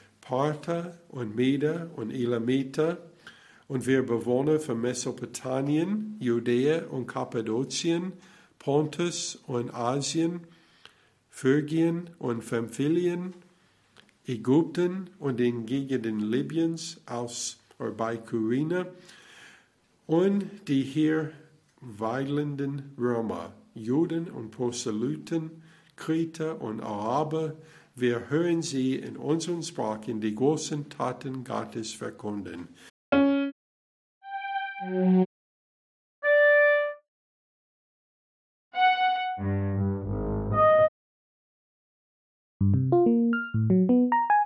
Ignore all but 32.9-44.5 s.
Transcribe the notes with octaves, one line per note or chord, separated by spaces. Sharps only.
C#4
G5
F#3
D5
F#5
G2
G2
G#1
D#5
G2
C3
F4
A#3
F6
A2
F#3
B3
A#5
G#5